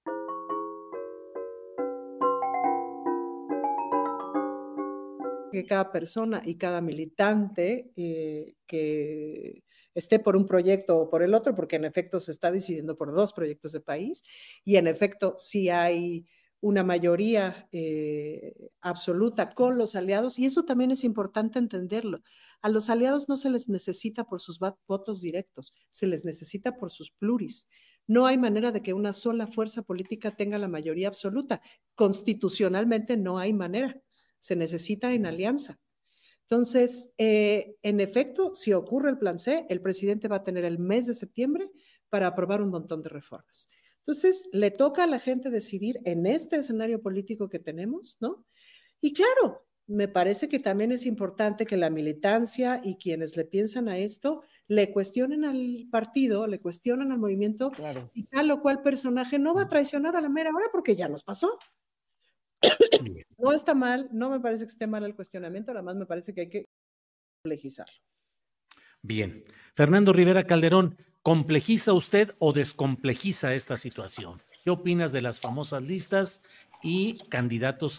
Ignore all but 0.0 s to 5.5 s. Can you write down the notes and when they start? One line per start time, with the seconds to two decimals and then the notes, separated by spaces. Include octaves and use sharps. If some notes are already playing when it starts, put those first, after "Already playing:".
0.06 E4 G#4 C5 D6
0.28 C#6
0.49 E4 G#4 C5 C#6
0.92 F#4 A#4 C#5
1.35 F#4 A#4 C#5
1.78 C#4 F#4 B4
2.21 C#4 F#4 B4 C6
2.42 G5
2.54 F#5
2.64 C#4 F4 A#4 G5
3.06 C#4 F4 A#4
3.49 D4 F#4 A#4 C#5
3.64 G#5
3.78 A#5
3.92 D4 F#4 A#4 C#5 B5
4.06 E6
4.20 D6
4.34 D4 G4 C5 D#6
4.77 D4 G4 C5
5.20 C#4 F#4 B4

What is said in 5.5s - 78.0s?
que cada persona y cada militante eh, que esté por un proyecto o por el otro, porque en efecto se está decidiendo por dos proyectos de país, y en efecto sí hay una mayoría eh, absoluta con los aliados, y eso también es importante entenderlo. A los aliados no se les necesita por sus votos directos, se les necesita por sus pluris. No hay manera de que una sola fuerza política tenga la mayoría absoluta. Constitucionalmente no hay manera. Se necesita en alianza. Entonces, eh, en efecto, si ocurre el plan C, el presidente va a tener el mes de septiembre para aprobar un montón de reformas. Entonces, le toca a la gente decidir en este escenario político que tenemos, ¿no? Y claro, me parece que también es importante que la militancia y quienes le piensan a esto le cuestionen al partido, le cuestionen al movimiento si tal o cual personaje no va a traicionar a la mera hora porque ya nos pasó. No está mal, no me parece que esté mal el cuestionamiento, además me parece que hay que complejizarlo. Bien. Fernando Rivera Calderón, ¿complejiza usted o descomplejiza esta situación? ¿Qué opinas de las famosas listas y candidatos